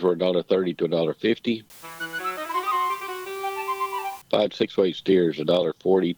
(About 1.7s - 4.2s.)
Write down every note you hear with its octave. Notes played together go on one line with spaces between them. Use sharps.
E3
E3 F#6
F#6
F#3
E6
D#4
E4
B5
F#4 C6
G4 D#6
F#4 C6
G4
G4
F#4
G4
G5
A5
C6
C6
B5
A5
G5